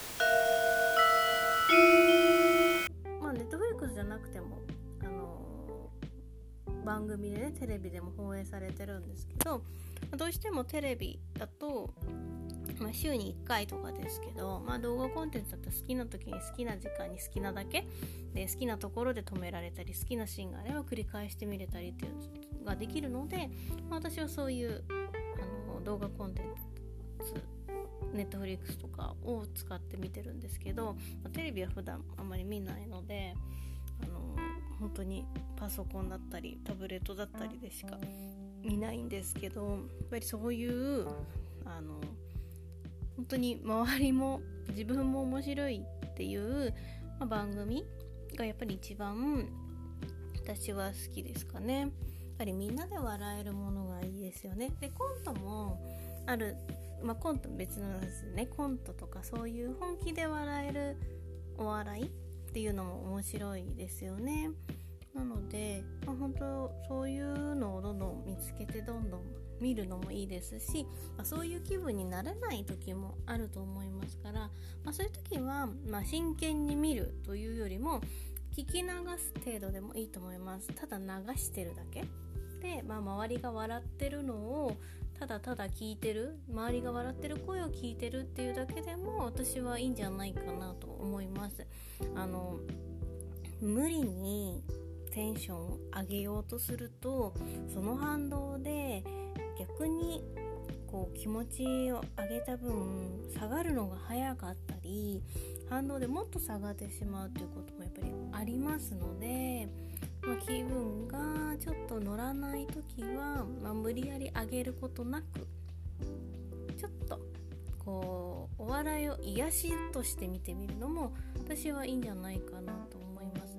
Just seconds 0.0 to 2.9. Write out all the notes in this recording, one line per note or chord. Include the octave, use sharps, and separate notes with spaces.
A#4 E5 F5 F#6
E6 B6
E4 F4 E5 C#7 D#7
G7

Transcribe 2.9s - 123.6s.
まあネットフリックスじゃなくてもあの番組でねテレビでも放映されてるんですけどどうしてもテレビだと まあ、週に1回とかですけど、まあ、動画コンテンツだったら好きな時に好きな時間に好きなだけ で好きなところで止められたり好きなシーンがあれば繰り返して見れたりっていうのができるので、まあ、私はそういうあの動画コンテンツネットフリックスとかを使って見てるんですけど、ま、テレビは普段あんまり見ないのであの本当にパソコンだったりタブレットだったりでしか見ないんですけどやっぱりそういうあの本当に周りも自分も面白いっていう、ま、番組がやっぱり一番私は好きですかね。やっぱりみんなで笑えるものがいいですよね。でコントもある、まあ、コント別のですね。コントとかそういう本気で笑えるお笑いっていうのも面白いですよね。なので、まあ、本当そういうのをどんどん見つけてどんどん見るのもいいですし、まあ、そういう気分になれない時もあると思いますから、まあ、そういう時は、まあ、真剣に見るというよりも聞き流す程度でもいいと思います。ただ流してるだけ。で、まあ、周りが笑ってるのをただただ聞いてる周りが笑ってる声を聞いてるっていうだけでも私はいいんじゃないかなと思います。あの無理にテンションを上げようとするとその反動で逆にこう気持ちを上げた分下がるのが早かったり反動でもっと下がってしまうということもやっぱりありますので、まあ、気分がちょっと乗らない時は、まあ、無理やり上げることなくちょっとこうお笑いを癒しとして見てみるのも私はいいんじゃないかなと思います。